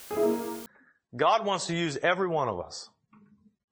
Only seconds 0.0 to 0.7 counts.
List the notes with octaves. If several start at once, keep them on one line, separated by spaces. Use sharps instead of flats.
G#4
E4
A#3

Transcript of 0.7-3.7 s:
God wants to use every one of us.